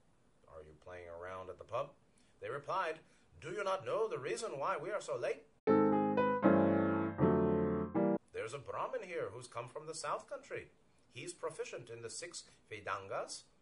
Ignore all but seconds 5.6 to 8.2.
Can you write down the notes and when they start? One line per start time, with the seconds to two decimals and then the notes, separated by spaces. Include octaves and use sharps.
5.67 G#2 D#3 G#3 C4 A4
5.92 G#4
6.17 B4
6.42 G2 E3 A3 C#4 C5
7.18 F2 D3 F#3 A3
7.94 E3 G3 A#3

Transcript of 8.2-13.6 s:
There's a Brahmin here who's come from the south country. He's proficient in the six Vedangas,